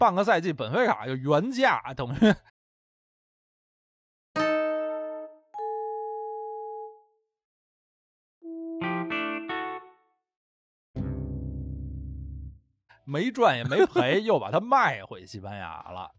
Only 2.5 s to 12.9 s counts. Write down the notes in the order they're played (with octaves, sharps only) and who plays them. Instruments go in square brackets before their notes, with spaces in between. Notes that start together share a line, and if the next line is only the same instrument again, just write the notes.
[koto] D#4 A4
[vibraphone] A4 G#5
[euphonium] E4
[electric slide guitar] F3 G4
A3 D4
F#4 A4
[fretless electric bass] C#2 G2 C3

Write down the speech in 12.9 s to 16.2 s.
没赚也没赔， 又把他卖回西班牙了。